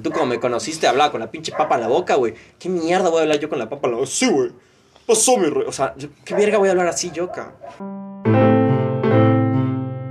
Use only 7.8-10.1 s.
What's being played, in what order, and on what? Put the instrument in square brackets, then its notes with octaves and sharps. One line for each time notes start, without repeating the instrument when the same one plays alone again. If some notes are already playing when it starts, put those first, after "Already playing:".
Already playing: [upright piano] G3
[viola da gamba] A2 [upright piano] A3
[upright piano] C4
A3
[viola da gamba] C3
[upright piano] A3
[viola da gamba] A2 [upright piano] C4
[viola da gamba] C3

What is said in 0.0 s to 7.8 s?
Tú como me conociste hablaba con la pinche papa en la boca, güey. ¿Qué mierda voy a hablar yo con la papa en la boca? Sí, güey. Pasó mi rey. O sea, ¿qué verga voy a hablar así yo, cabrón?